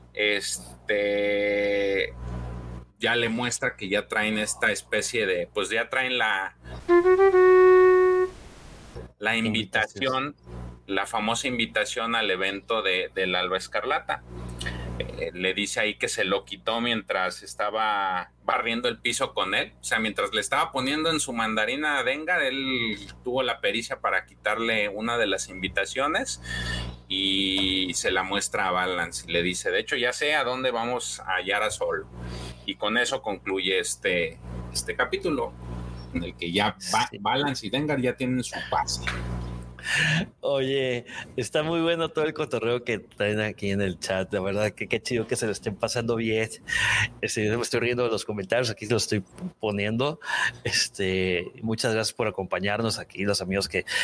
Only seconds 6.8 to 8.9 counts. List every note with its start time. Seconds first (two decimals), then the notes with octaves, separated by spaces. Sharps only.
6.89 F4
7.04 F#4
7.18 G4
7.32 F#4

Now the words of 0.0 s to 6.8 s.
este, ya le muestra que ya traen esta especie de, pues ya traen la,